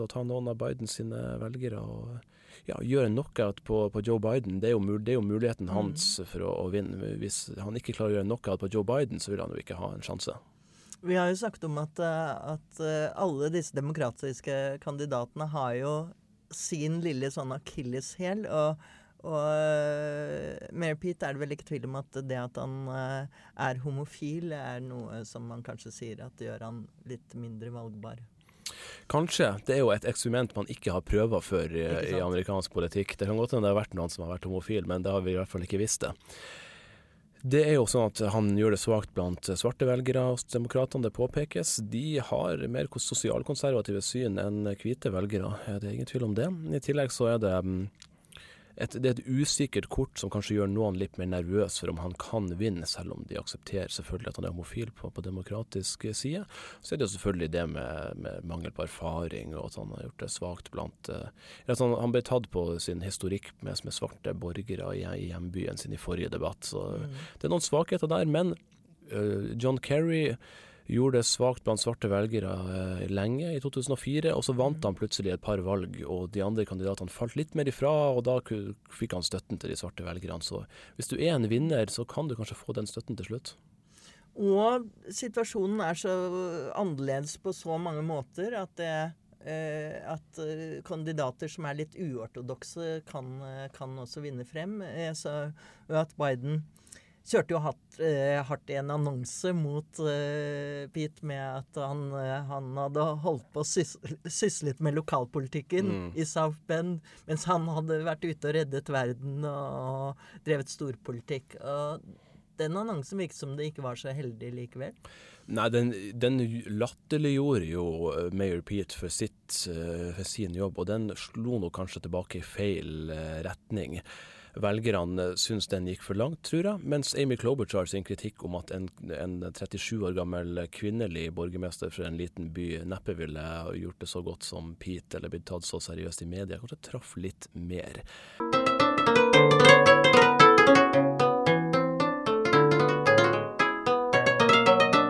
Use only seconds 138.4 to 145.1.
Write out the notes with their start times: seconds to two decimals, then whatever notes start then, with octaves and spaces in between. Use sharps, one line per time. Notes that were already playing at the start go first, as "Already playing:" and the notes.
Already playing: A#3 E4
138.53 C4 E5
138.66 E5
138.80 D4 E5
138.98 E5
139.06 A#3
139.16 B4
139.33 D3 C5
139.51 D5
139.60 B3
139.65 C5 C#5
139.86 E4 C#5
140.04 C5
140.13 B3 A#4
140.22 B4
140.39 E4 A4
140.58 G#4
140.67 C#4
140.75 F#4
140.93 C#3
141.19 B3
141.46 E3
141.73 C4
142.00 D4
142.26 A3
142.45 F4
142.53 D3 E4
142.71 F4
142.80 B3
142.88 F#4
143.06 A2 G#4
143.18 F4
143.24 F#4
143.33 G#3
143.59 E4 G#4
143.86 B3
144.13 B2 C#5
144.26 C#5
144.40 A#3 D#5
144.49 E5 F5
144.66 F#3 E5
144.80 D#5
144.93 D4 E5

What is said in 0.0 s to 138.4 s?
til å ta noen av Biden sine velgere og ja, gjøre en knockout på, på Joe Biden. Det er, jo, det er jo muligheten hans for å, å vinne. Hvis han ikke klarer å gjøre en knockout på Joe Biden, så vil han jo ikke ha en sjanse. Vi har jo snakket om at, at alle disse demokratiske kandidatene har jo sin lille sånn akilleshæl. Og, og eh, Mary Pete er det vel ikke tvil om at det at han eh, er homofil, er noe som man kanskje sier at det gjør han litt mindre valgbar. Kanskje. Det er jo et eksperiment man ikke har prøva før i, i amerikansk politikk. Det kan godt hende det har vært noen som har vært homofil, men det har vi i hvert fall ikke visst det. Det er jo sånn at han gjør det svakt blant svarte velgere hos demokratene, det påpekes. De har mer sosialkonservative syn enn hvite velgere, det er ingen tvil om det. I tillegg så er det mm, et, det er et usikkert kort som kanskje gjør noen litt mer nervøs for om han kan vinne, selv om de aksepterer selvfølgelig at han er homofil på, på demokratisk side. Så er det jo selvfølgelig det med, med mangel på erfaring, og at han har gjort det svakt blant at han, han ble tatt på sin historikk med, med svarte borgere i, i hjembyen sin i forrige debatt. Så det er noen svakheter der. Men uh, John Kerry gjorde det svakt blant svarte velgere eh, lenge, i 2004, og så vant han plutselig et par valg, og de andre kandidatene falt litt mer ifra, og da fikk han støtten til de svarte velgerne. Så hvis du er en vinner, så kan du kanskje få den støtten til slutt. Og situasjonen er så annerledes på så mange måter at det eh, at eh, kandidater som er litt uortodokse, kan, eh, kan også vinne frem. Eh, så jo at Biden kjørte jo hardt, eh, hardt i en annonse mot eh, Pete med at han, eh, han hadde holdt på å sys syslet med lokalpolitikken i South Bend, mens han hadde vært ute og reddet verden og drevet storpolitikk. Og den annonsen virket som det ikke var så heldig likevel. Nei, den, den latterliggjorde jo Mayor Pete for, sitt, for sin jobb, og den slo nå kanskje tilbake i feil retning. Velgerne syns den gikk for langt, tror jeg, mens Amy Klobuchar sin kritikk om at en, en 37 år gammel kvinnelig borgermester fra en liten by neppe ville gjort det så godt som Pete, eller blitt tatt så seriøst i media, kanskje traff litt mer.